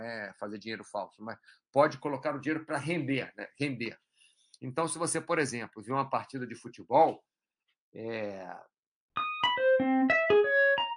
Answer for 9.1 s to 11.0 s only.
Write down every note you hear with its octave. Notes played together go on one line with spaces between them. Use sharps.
D#6
B5
C5
C4
E5
G#4
C#5
A#5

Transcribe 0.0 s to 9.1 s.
é fazer dinheiro falso, mas pode colocar o dinheiro para render, né? render. Então, se você, por exemplo, viu uma partida de futebol, é,